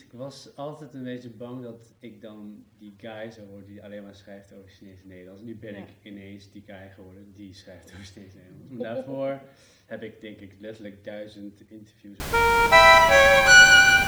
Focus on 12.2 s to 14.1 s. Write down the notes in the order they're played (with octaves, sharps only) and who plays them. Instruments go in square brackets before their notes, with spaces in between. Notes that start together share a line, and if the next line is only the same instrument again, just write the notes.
[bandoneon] A#4
[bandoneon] E5 G5 E6 [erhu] B5
[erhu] C#5 [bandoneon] G5
[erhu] F#6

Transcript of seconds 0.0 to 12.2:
Ik was altijd een beetje bang dat ik dan die guy zou worden die alleen maar schrijft over Chinese Nederlands. Nu ben ja. ik ineens die guy geworden die schrijft over Chinese Nederlands. Maar daarvoor heb ik denk ik letterlijk duizend interviews